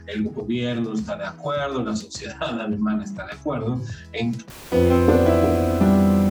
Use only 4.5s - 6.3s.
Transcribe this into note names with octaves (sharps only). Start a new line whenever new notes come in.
F2 B3
C4
B3 D4
E4
B3
G3 D4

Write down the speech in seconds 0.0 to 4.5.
el gobierno está de acuerdo, la sociedad alemana está de acuerdo en